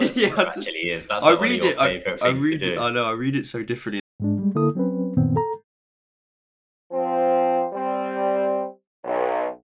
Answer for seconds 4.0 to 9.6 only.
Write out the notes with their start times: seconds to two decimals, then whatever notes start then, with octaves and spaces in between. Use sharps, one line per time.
4.20 G#2 G#3 D4
4.39 G3 G#3
4.55 D3 A#3 E4 A4 D#6
4.75 F#3 C4 C#4 B4
5.17 F#2 A#2 D#3 B3 C4
5.36 A4 A#5
6.92 F3 C4
7.73 G3 C4
9.04 B1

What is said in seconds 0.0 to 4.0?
it actually is. That's I like read your it. I, I read to it. I know. I read it so differently.